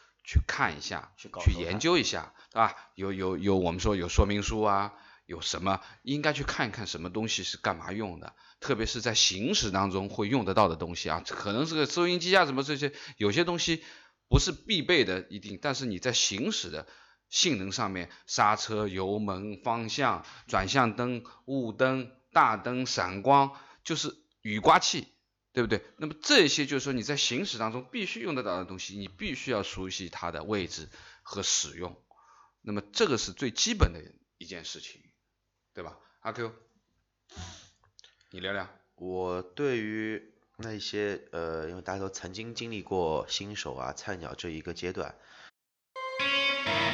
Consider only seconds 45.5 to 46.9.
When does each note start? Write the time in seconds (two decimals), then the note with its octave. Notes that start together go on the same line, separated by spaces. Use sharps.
45.96 C5
46.20 C#4 C#5
46.67 G2 D#3 A#3 E4 B5